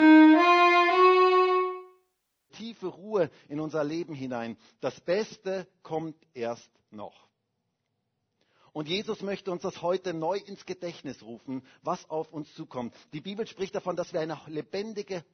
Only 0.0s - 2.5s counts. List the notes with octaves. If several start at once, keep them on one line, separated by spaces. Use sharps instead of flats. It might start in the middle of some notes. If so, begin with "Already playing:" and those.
Already playing: D#4
F4
F#4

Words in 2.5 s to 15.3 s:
tiefe Ruhe in unser Leben hinein. Das Beste kommt erst noch. Und Jesus möchte uns das heute neu ins Gedächtnis rufen, was auf uns zukommt. Die Bibel spricht davon, dass wir eine lebendige